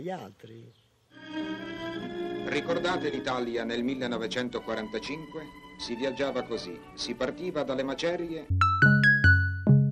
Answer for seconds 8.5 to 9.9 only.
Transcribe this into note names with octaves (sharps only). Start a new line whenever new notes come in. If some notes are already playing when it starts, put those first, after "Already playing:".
Already playing: F#2
E6
C#3 G#3 F#6
G#6
F#2 F#6
C#3 G#3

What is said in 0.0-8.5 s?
agli altri. Ricordate l'Italia nel 1945? Si viaggiava così, si partiva dalle macerie